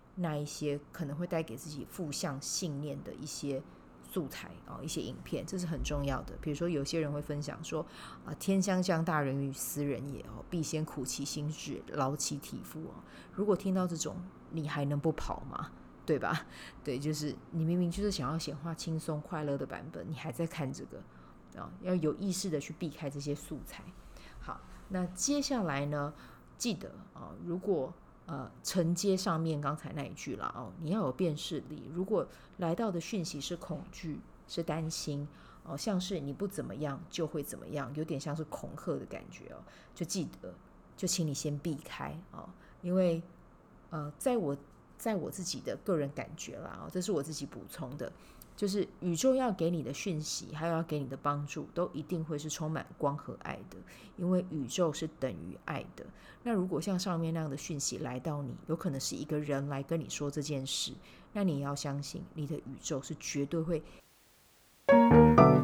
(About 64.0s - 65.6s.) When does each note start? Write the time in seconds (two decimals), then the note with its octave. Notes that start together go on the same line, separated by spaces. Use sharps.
64.89 A#3 C#5
65.11 D#2 A#4
65.38 B2 D3 F#3 B3 E5 D6